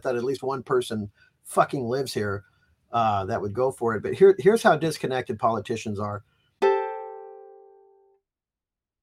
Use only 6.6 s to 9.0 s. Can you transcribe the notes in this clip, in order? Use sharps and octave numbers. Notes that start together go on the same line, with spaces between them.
G4 A4 C5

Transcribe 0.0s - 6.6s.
thought at least one person fucking lives here uh, that would go for it. But here here's how disconnected politicians are.